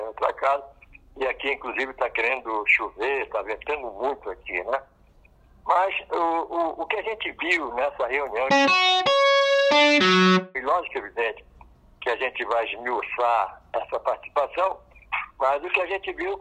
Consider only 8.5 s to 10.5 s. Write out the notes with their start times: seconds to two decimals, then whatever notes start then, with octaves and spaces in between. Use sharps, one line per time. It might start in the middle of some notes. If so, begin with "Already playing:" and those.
8.51 C#4
8.68 F#4
9.06 C#5
9.71 D4
10.01 F#3